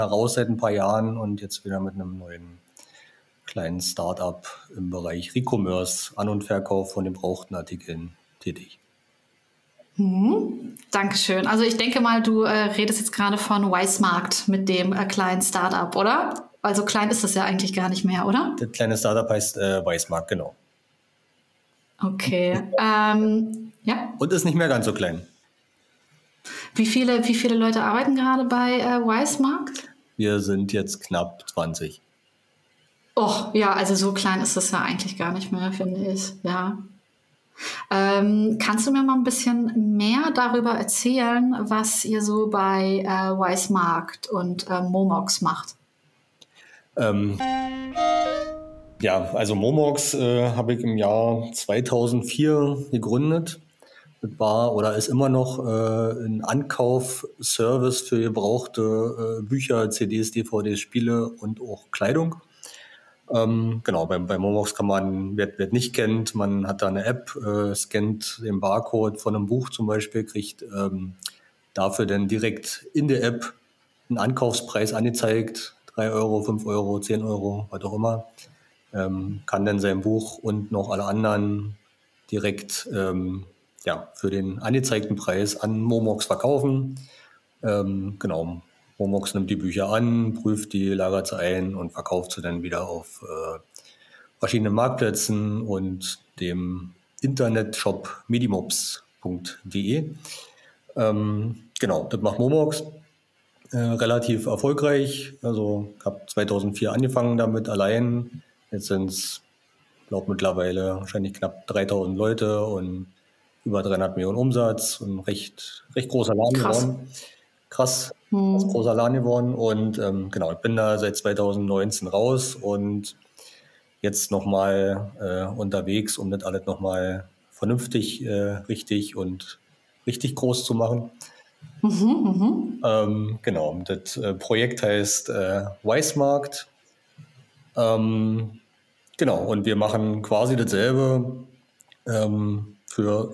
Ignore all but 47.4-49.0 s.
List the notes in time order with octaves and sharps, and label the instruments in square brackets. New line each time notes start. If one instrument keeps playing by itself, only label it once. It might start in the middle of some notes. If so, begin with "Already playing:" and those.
Already playing: [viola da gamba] C4 [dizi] G5
[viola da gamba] D#4 [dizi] F5
[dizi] C5
D5
D#5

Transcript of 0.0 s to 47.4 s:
da raus seit ein paar Jahren und jetzt wieder mit einem neuen kleinen Start-up im Bereich Recommerce, An- und Verkauf von gebrauchten Artikeln tätig. Mhm. Dankeschön. Also ich denke mal, du äh, redest jetzt gerade von Weismarkt mit dem äh, kleinen Startup, oder? Also klein ist das ja eigentlich gar nicht mehr, oder? Das kleine Startup heißt äh, Weismarkt, genau. Okay. Ähm. Und ist nicht mehr ganz so klein. Wie viele, wie viele Leute arbeiten gerade bei äh, Weismarkt? Wir sind jetzt knapp 20. Och, ja, also so klein ist das ja eigentlich gar nicht mehr, finde ich. Ja. Ähm, kannst du mir mal ein bisschen mehr darüber erzählen, was ihr so bei äh, Weismarkt und äh, Momox macht? Ähm,